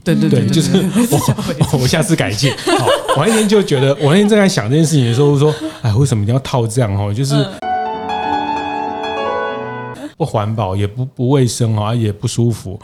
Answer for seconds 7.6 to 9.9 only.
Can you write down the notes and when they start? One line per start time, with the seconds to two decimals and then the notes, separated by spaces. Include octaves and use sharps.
7.62 A3 F#5
7.85 A5
7.94 F#2
8.09 G#5
8.23 D3 A5
8.33 G#5
8.48 A5
8.55 A3 G#5
8.79 A5
8.87 A3
9.03 G#5
9.17 A3 C#5
9.26 B4
9.50 B2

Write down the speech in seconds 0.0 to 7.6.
对对对，就是我 我下次改进。好，我那天就觉得，我那天正在想这件事情的时候说：“哎，为什么一定要套这样？哈，就是。”